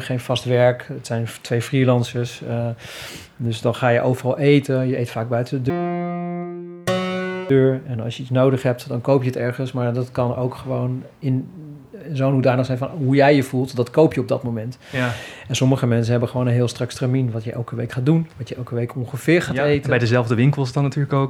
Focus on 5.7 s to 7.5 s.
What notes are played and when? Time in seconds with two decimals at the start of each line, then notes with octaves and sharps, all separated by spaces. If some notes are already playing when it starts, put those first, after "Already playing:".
Already playing: F3
6.87 F#3